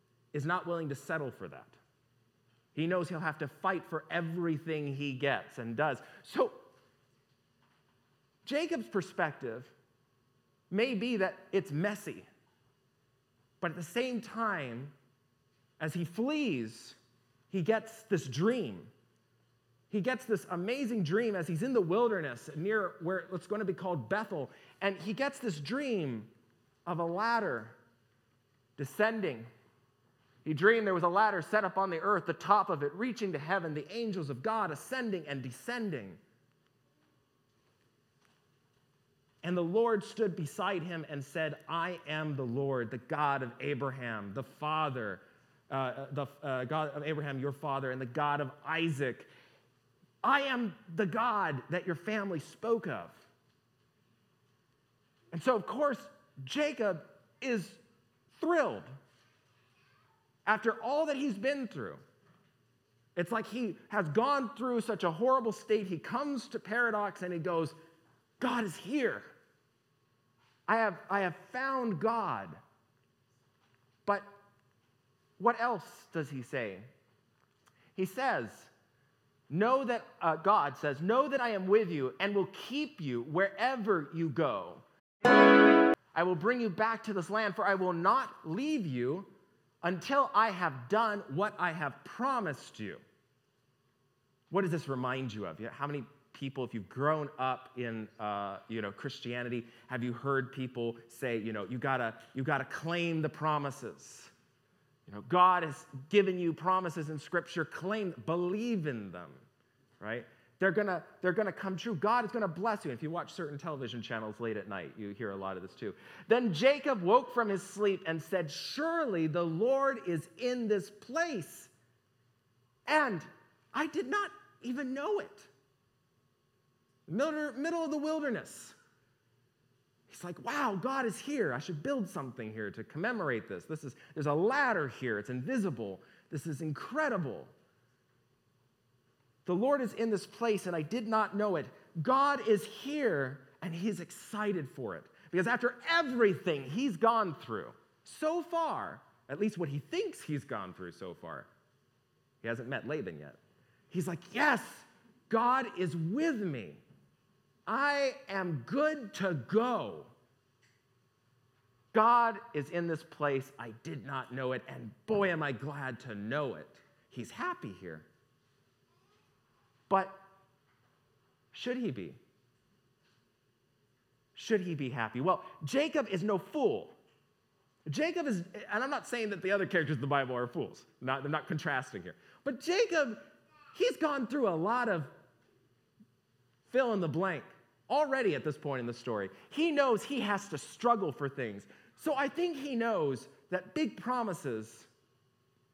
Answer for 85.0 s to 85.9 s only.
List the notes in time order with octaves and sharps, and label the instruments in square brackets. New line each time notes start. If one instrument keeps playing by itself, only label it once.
[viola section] G#3 C#4 E4 [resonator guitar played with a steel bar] B3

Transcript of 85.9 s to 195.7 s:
I will bring you back to this land, for I will not leave you until I have done what I have promised you. What does this remind you of? How many people, if you've grown up in uh, you know, Christianity, have you heard people say, you know, you gotta, you gotta claim the promises? You know, God has given you promises in Scripture, claim, believe in them, right? They're gonna, they're gonna come true. God is gonna bless you. If you watch certain television channels late at night, you hear a lot of this too. Then Jacob woke from his sleep and said, Surely the Lord is in this place. And I did not even know it. Middle, middle of the wilderness. He's like, wow, God is here. I should build something here to commemorate this. This is there's a ladder here. It's invisible. This is incredible. The Lord is in this place and I did not know it. God is here and he's excited for it. Because after everything he's gone through so far, at least what he thinks he's gone through so far, he hasn't met Laban yet. He's like, Yes, God is with me. I am good to go. God is in this place. I did not know it, and boy, am I glad to know it. He's happy here. But should he be? Should he be happy? Well, Jacob is no fool. Jacob is, and I'm not saying that the other characters in the Bible are fools, not, they're not contrasting here. But Jacob, he's gone through a lot of fill in the blank already at this point in the story. He knows he has to struggle for things. So I think he knows that big promises,